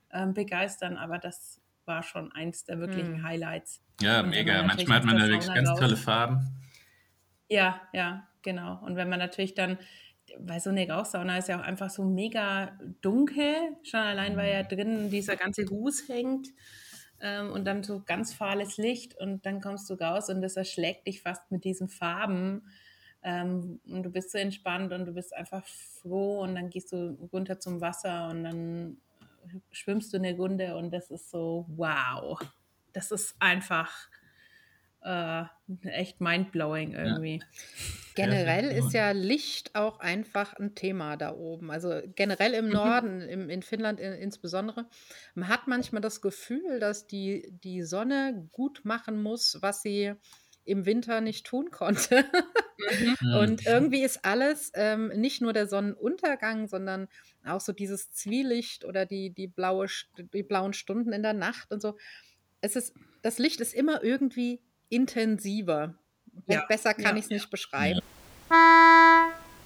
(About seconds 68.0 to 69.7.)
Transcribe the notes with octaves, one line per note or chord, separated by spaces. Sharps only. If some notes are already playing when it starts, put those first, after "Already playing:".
E4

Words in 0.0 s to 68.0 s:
ähm, begeistern, aber das war schon eins der wirklichen hm. Highlights. Ja, und mega. Manchmal hat man da wirklich ganz tolle Farben. Ja, ja, genau. Und wenn man natürlich dann, weil so eine Rauchsauna ist ja auch einfach so mega dunkel, schon allein weil ja mhm. drin dieser ganze Ruß hängt ähm, und dann so ganz fahles Licht und dann kommst du raus und das erschlägt dich fast mit diesen Farben. Ähm, und du bist so entspannt und du bist einfach froh und dann gehst du runter zum Wasser und dann schwimmst du eine Runde und das ist so, wow. Das ist einfach äh, echt mindblowing irgendwie. Ja. Generell ist ja Licht auch einfach ein Thema da oben. Also generell im mhm. Norden, im, in Finnland in, insbesondere. Man hat manchmal das Gefühl, dass die, die Sonne gut machen muss, was sie im Winter nicht tun konnte. Mhm. Und irgendwie ist alles, ähm, nicht nur der Sonnenuntergang, sondern auch so dieses Zwielicht oder die, die, blaue, die blauen Stunden in der Nacht und so. Es ist, das Licht ist immer irgendwie intensiver. Ja, Besser kann ja, ich es nicht beschreiben,